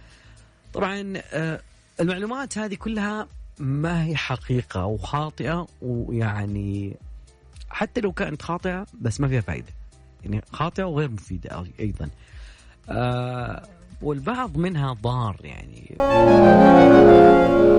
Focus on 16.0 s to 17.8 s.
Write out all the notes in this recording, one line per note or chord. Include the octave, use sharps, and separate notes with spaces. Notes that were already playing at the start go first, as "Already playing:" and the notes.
Already playing: C#4
A#2 A5
G#3 G#5
F3 G5
C#4 G5
A#2 F#5
G#3 F#5
F3 F5
C#4
A#2
G#3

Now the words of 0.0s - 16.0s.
طبعا آه، المعلومات هذه كلها ما هي حقيقة وخاطئة ويعني حتى لو كانت خاطئة بس ما فيها فائدة يعني خاطئة وغير مفيدة أيضا. آه والبعض منها ضار يعني.